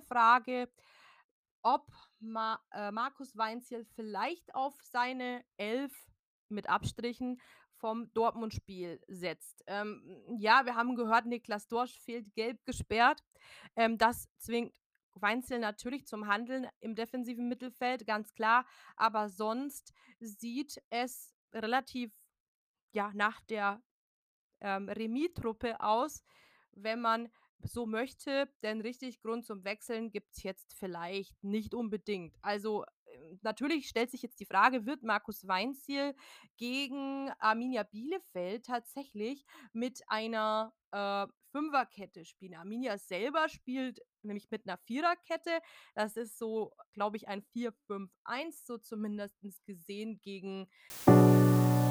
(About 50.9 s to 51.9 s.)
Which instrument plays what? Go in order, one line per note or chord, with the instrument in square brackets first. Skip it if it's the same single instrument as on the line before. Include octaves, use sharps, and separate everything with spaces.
[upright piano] B2 F#3 D4 G#4